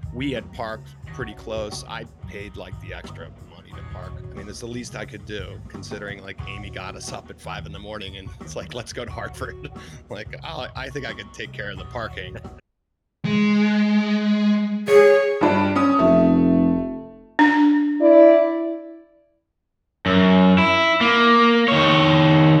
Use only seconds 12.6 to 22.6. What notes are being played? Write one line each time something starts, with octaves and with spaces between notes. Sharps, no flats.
G#3
G#4 C#5
G2 D4
C#4 D#6
F1 A3
D4
E4 D5
F#2
E4
A#3
D#3 C#5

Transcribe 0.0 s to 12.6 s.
We had parked pretty close. I paid like the extra money to park. I mean, it's the least I could do, considering like Amy got us up at five in the morning and it's like, let's go to Hartford. like, oh, I think I could take care of the parking.